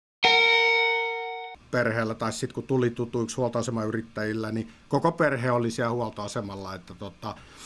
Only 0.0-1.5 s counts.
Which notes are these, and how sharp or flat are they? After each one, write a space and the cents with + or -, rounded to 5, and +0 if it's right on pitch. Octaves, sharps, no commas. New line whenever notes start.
A#4 -20 F#5 +5